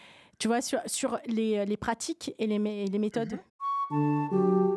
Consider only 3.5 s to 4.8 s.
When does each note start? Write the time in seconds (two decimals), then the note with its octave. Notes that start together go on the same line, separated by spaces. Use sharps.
3.61 C#6
3.91 D3 A5
4.31 F#3 G4